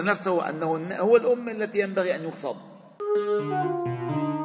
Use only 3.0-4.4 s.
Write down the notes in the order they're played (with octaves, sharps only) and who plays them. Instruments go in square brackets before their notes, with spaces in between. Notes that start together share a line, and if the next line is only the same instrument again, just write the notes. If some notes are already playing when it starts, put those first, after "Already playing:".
Already playing: [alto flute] G#4
[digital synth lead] G#3
D3
[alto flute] F#4
F4
[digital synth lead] B2
[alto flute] F4
[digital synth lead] D3 [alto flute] D#4